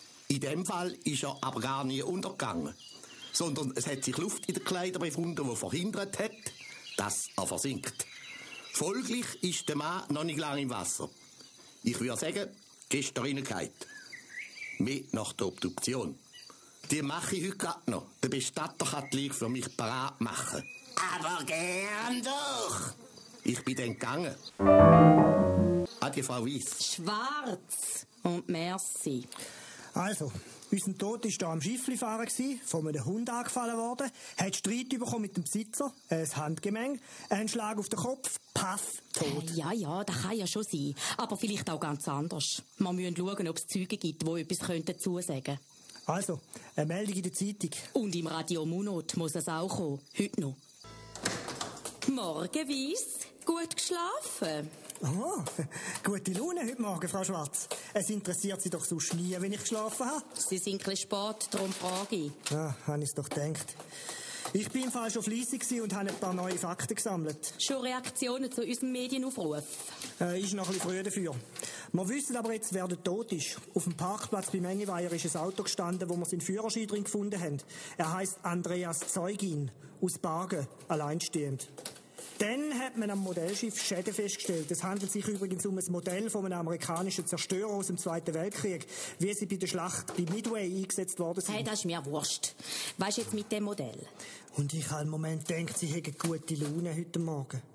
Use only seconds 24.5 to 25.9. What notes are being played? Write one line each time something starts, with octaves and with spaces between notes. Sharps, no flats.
G2
D5 E5
A1
D#5 F5
D#3
G1 C#5 D#5
F#2
F3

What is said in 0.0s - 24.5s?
In dem Fall ist er aber gar nie untergegangen. Sondern es hat sich Luft in den Kleidern befunden, die verhindert hat, dass er versinkt. Folglich ist der Mann noch nicht lange im Wasser. Ich würde sagen, gestern reingehauen. Mehr nach der Obduktion. Die mache ich heute gerade noch. Der Bestatter kann die Leiche für mich parat machen. Aber gern doch. Ich bin dann gegangen.